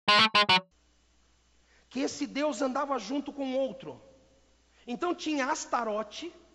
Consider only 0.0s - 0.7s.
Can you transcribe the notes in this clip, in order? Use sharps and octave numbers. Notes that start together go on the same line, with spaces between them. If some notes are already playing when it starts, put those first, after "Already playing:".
G#3
A3
G#3
F#3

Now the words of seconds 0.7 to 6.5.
que esse Deus andava junto com outro. Então tinha Astarote,